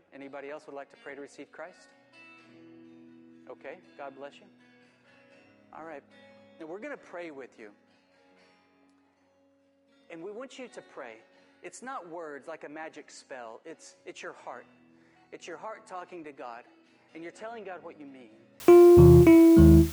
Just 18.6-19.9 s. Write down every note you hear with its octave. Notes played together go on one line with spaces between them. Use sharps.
F4
E2 C3 E3
E4
D#2 D#3 G#3